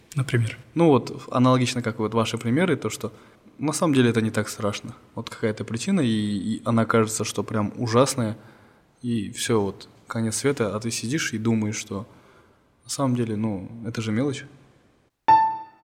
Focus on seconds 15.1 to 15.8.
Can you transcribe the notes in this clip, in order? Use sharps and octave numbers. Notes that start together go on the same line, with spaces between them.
A5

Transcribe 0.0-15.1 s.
Например? Ну вот, аналогично, как вот ваши примеры, то, что на самом деле это не так страшно. Вот какая-то причина, и, и она кажется, что прям ужасная, и все, вот, конец света, а ты сидишь и думаешь, что на самом деле, ну, это же мелочь.